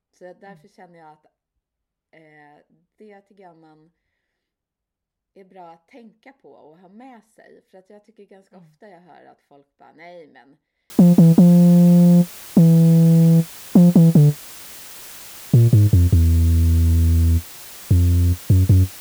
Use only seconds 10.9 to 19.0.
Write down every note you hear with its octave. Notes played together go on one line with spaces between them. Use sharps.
F3
E3
F3
E3
F3
E3
D3
A#2
G#2
F2
E2
F2
F#2
F#2